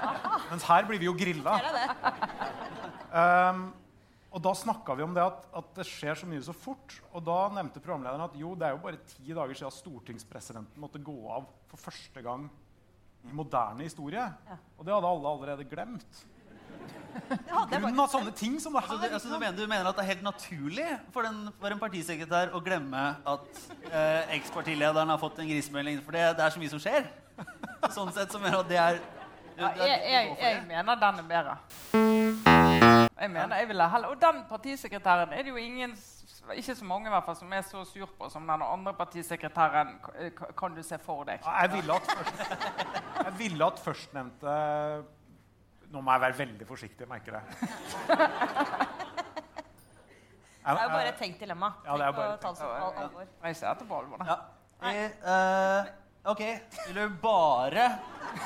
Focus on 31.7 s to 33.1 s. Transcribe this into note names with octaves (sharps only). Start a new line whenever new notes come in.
A3
E2
A#2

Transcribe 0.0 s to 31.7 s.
Mens her blir vi jo grilla. Um, og da snakka vi om det at, at det skjer så mye så fort. Og da nevnte programlederen at jo, det er jo bare ti dager siden stortingspresidenten måtte gå av for første gang i moderne historie. Og det hadde alle allerede glemt. Grunnen av sånne ting som det Altså, her. du, altså, du, mener, du mener at det er helt naturlig for, den, for en partisekretær å glemme at eh, ekspartilederen har fått en grisemelding? For det, det er så mye som skjer. Sånn sett så mener jeg at det er Ja, jeg, jeg, jeg mener den er bedre.